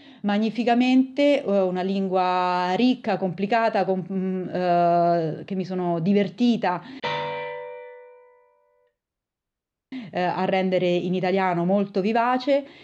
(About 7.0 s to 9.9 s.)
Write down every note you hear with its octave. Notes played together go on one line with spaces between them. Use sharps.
B4 D5 A#5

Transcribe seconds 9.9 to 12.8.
eh, a rendere in italiano molto vivace.